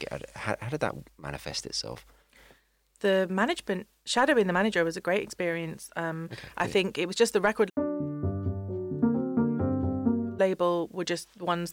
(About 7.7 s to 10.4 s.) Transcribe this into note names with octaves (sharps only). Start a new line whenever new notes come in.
F#3 D4
D3
G2
G2
F#3
D3
A#3
F#3 C4
D3 A#3
G2 C4
G2 C4
F#3 A#3